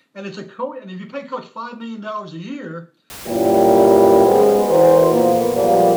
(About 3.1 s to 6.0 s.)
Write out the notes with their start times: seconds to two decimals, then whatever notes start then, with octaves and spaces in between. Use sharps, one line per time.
3.26 F#2 A#2 E3 G3
4.25 B1 G#3 B3 C#4 G#4 C5
4.69 E2 E3 F#4 A#4 C5
5.11 F2 A#2 A#3 B3
5.54 A#2 F3 G3 G#3 A#3 B3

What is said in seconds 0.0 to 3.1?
And it's a coach. And if you pay coach five million dollars a year,